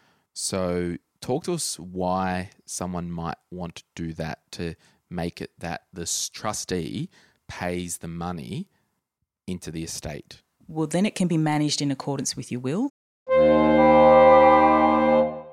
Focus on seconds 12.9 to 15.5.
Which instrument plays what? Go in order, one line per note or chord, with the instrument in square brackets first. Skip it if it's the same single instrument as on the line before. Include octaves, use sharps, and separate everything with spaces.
[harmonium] D#2 C5
[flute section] G5 B5 D6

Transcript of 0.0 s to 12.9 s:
So, talk to us why someone might want to do that to make it that this trustee pays the money into the estate. Well, then it can be managed in accordance with your will.